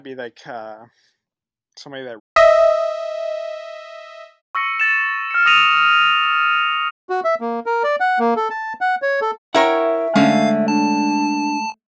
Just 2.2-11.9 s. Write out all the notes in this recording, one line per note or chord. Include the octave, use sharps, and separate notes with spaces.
D#5 E5
C#6 E6 A#6 C#7
A6 E7
F6 C#7
D#6 A6 A#6 C#7 D#7 F7
F#4
E5
A#3
A#4
D5
F#5
A#3
A4
A5
F#5
C#5
A4
E4 A#4 C#5 E5 F#5 G5
D3 G#3 A3 C#4 F5
D4 A5